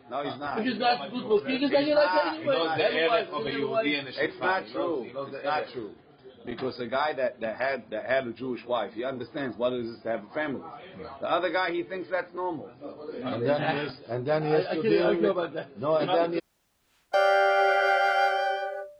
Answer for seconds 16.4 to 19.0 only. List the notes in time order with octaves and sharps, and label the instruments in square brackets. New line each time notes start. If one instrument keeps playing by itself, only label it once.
[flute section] G4 C#5 F#6 [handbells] D5 [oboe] F5 [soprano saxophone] G5